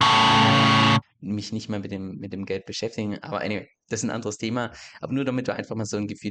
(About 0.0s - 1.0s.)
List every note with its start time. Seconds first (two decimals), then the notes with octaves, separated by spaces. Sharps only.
0.01 A2 C#3